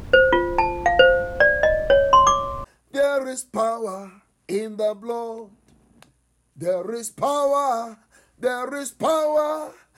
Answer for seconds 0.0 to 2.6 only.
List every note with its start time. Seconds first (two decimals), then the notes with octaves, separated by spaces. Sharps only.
0.13 C5
0.33 F4
0.58 A5
0.86 F5
0.99 C5
1.40 D5
1.63 D#5
1.90 C#5
2.13 C6
2.27 D6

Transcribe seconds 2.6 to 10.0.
there is power in the blood. There is power, there is power,